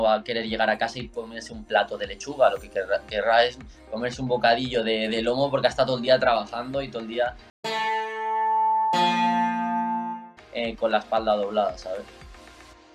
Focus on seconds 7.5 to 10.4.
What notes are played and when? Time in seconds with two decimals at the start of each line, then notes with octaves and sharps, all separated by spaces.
7.64 A3
8.93 F3 A#3 F5 A5